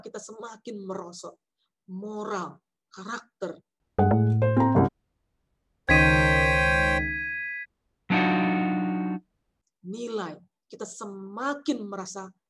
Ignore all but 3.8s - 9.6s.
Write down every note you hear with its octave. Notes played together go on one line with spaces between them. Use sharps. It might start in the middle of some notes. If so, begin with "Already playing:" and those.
G2 G#3 F#5
A2
C5
C4 A#5
C2 F#2
C#2 D#3 C5 C#5 G5 G#6 B6 D#7
F#3 B3 D4 D#4 F4 F#4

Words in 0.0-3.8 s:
Kita semakin merosot moral, karakter,